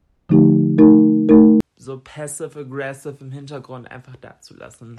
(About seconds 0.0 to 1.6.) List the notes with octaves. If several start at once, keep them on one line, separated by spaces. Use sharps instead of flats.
D3 F3 A3 D#4 G4
A3 D#4 A#4
A3 D#4 A#4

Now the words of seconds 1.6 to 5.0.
so passive-aggressive im Hintergrund einfach dazulassen.